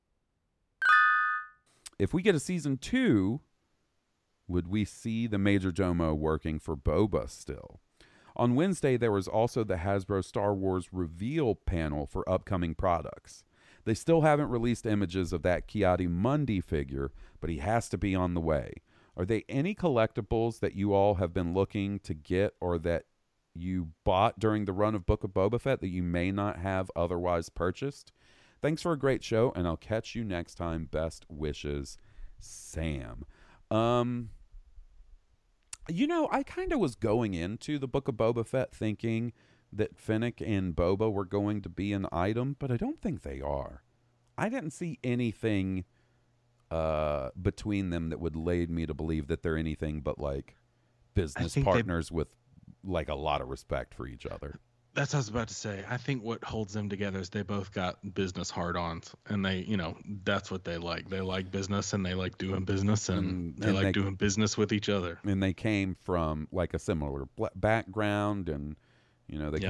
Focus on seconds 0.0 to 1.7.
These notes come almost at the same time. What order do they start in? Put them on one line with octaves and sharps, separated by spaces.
G6 F#6 D#6 A6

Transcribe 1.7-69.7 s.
If we get a season two, would we see the Major Domo working for Boba still? On Wednesday, there was also the Hasbro Star Wars reveal panel for upcoming products. They still haven't released images of that Ki-Adi-Mundi figure, but he has to be on the way. Are they any collectibles that you all have been looking to get or that you bought during the run of Book of Boba Fett that you may not have otherwise purchased? Thanks for a great show, and I'll catch you next time. Best wishes, Sam. Um, you know, I kind of was going into the Book of Boba Fett thinking that Fennec and Boba were going to be an item, but I don't think they are. I didn't see anything uh, between them that would lead me to believe that they're anything but like business think they- partners with like a lot of respect for each other. That's what I was about to say. I think what holds them together is they both got business hard-ons, and they, you know, that's what they like. They like business, and they like doing business, and Mm, they and like they- doing business with each other. and they came from like a similar background and you know they Yeah.